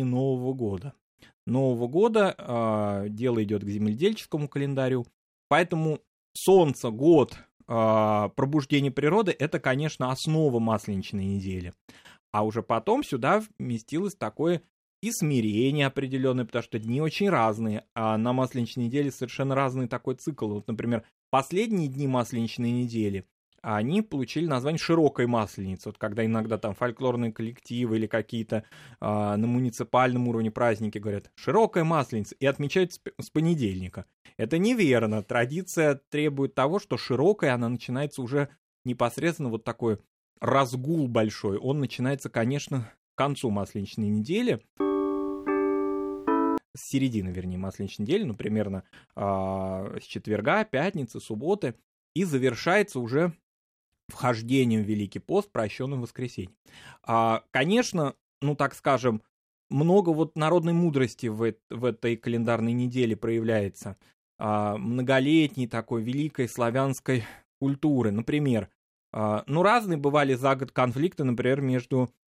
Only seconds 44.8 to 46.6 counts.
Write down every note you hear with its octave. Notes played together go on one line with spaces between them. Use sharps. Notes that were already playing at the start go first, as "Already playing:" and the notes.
Already playing: D4 G4 C#6
D4 G4
C#4 E4 A4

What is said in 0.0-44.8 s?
Нового года. Нового года э, дело идет к земледельческому календарю, поэтому Солнце, год, пробуждение природы это, конечно, основа масленичной недели. А уже потом сюда вместилось такое и смирение определенное, потому что дни очень разные, а на масленичной неделе совершенно разный такой цикл. Вот, например, последние дни масленичной недели они получили название «Широкой масленицы». Вот когда иногда там фольклорные коллективы или какие-то а, на муниципальном уровне праздники говорят «Широкая масленица» и отмечают с, понедельника. Это неверно. Традиция требует того, что широкая она начинается уже непосредственно вот такой разгул большой. Он начинается, конечно, к концу масленичной недели,